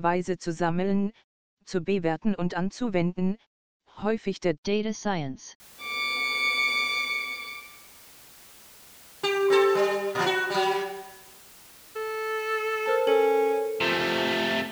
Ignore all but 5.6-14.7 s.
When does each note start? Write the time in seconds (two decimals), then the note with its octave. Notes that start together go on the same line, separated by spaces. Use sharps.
5.83 D6 C#7
9.23 G4
9.50 C4 A4
9.75 G3
10.15 A#2 F3
10.26 F#4
10.50 F#3 G3
11.96 A4
12.86 A#4 C5 A5
13.07 C#4 A4
13.81 C3 F3 A3